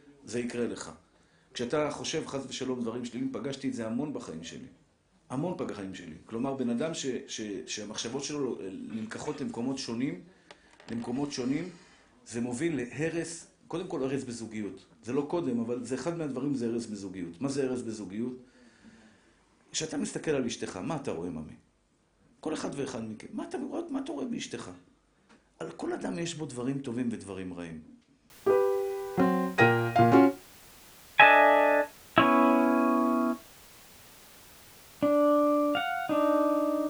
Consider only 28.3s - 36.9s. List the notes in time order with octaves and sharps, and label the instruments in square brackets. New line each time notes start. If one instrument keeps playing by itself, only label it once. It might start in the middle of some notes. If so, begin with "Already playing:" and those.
[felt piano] G4 B4
F#3 C4
A#2 A#3 A#4 G5 A#6 D#7
A#2 F5
C#4 F4 F#4
[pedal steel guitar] D4 A4 D#5 E5 G#5
B3 C#4 E4
D4
F5 F#5
D4 D#4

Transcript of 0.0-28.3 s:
זה יקרה לך. כשאתה חושב חס ושלום דברים שליליים, פגשתי את זה המון בחיים שלי. המון בחיים שלי. כלומר, בן אדם ש, ש, שהמחשבות שלו נלקחות למקומות שונים, למקומות שונים, זה מוביל להרס, קודם כל הרס בזוגיות. זה לא קודם, אבל זה אחד מהדברים, זה הרס בזוגיות. מה זה הרס בזוגיות? כשאתה מסתכל על אשתך, מה אתה רואה, ממי? כל אחד ואחד מכם. מה אתה רואה, מה אתה רואה באשתך? על כל אדם יש בו דברים טובים ודברים רעים.